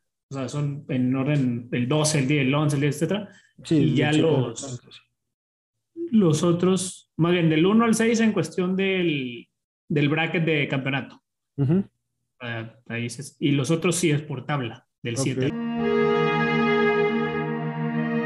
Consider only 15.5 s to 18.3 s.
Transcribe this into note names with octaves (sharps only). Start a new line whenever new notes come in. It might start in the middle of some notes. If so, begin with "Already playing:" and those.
Already playing: D#3 A#3
G#4
D#3 A#3
D#5